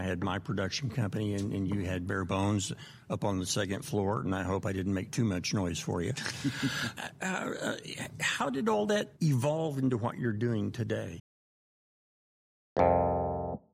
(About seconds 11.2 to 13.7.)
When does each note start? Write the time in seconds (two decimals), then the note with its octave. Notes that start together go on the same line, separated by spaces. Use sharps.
12.77 C2 F2